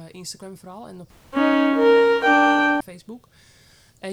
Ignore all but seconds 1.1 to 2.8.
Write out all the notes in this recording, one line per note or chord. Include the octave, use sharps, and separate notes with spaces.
C#4 D#4
A#4
D4 G5